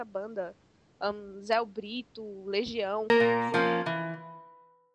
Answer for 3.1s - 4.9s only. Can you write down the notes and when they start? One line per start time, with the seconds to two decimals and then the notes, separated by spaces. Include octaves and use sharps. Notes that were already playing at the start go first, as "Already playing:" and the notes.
Already playing: A#3 A#4
3.20 A#2
3.54 F3 A#3 C#4
3.86 E3